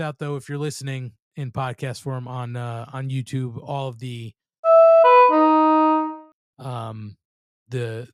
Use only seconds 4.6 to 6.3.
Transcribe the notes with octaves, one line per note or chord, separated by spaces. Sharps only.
E5
B4
D#4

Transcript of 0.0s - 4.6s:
out though if you're listening in podcast form on uh, on YouTube. All of the